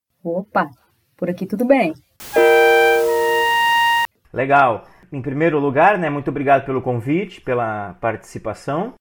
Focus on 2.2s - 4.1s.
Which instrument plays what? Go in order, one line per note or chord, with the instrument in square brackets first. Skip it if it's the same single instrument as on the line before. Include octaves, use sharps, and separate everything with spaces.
[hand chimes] F4 A#4 D#5 [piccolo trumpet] G5
[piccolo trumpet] A#5